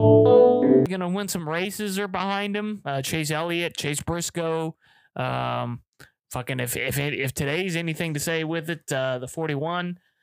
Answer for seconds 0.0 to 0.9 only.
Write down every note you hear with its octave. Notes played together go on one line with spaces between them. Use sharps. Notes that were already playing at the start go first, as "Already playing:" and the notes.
Already playing: A2 F3 A3 D4
B3
C3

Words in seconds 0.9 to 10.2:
going to win some races are behind him. Uh, Chase Elliott, Chase Briscoe. Um, fucking if if if today's anything to say with it, uh, the 41.